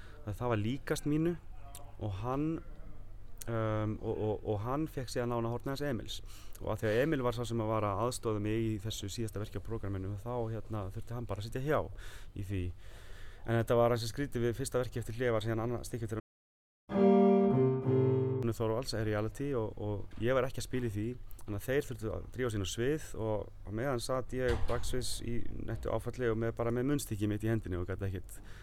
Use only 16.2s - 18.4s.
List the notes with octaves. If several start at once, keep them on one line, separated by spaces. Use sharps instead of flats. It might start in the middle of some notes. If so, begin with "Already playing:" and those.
G3 A#3
C3
A2 C3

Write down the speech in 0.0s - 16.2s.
það var líkast mínu og hann um, og, og, og hann fekk síðan nána hórnaðans Emils. Og að því að Emil var sá sem að vara aðstóða mig í þessu síðasta programminu þá hérna, þurfti hann bara að sitja hjá í því. En þetta var hans að skríti við fyrsta verki eftir hlið var síðan stikk eftir